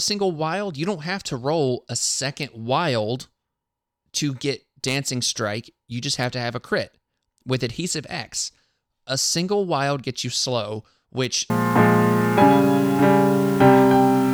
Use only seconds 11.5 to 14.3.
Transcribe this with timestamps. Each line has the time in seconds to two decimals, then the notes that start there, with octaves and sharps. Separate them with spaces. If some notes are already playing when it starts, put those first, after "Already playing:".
Already playing: A#2 F3 G#3
11.76 A#2 F3 G#3
12.37 C#3 G3 G#5
12.99 C#3 G3
13.60 C3 G3 G5
13.91 G5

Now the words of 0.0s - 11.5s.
single wild, you don't have to roll a second wild to get Dancing Strike. You just have to have a crit. With Adhesive X, a single wild gets you slow, which